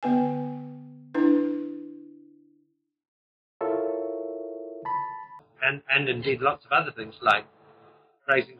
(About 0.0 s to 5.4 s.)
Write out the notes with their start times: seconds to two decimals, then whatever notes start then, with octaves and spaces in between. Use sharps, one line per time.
0.03 D3 B3 B4 G#5
1.15 D4 E4 B4
3.61 E4 F4 A4 A#4 C#5 E5
4.85 A5 B5